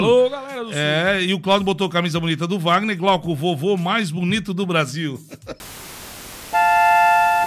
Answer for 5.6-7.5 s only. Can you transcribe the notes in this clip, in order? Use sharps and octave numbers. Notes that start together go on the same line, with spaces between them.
F5 A5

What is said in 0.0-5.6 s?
Alô, galera do Sul. É, e o Claudio botou a camisa bonita do Wagner. Glauco, o vovô mais bonito do Brasil.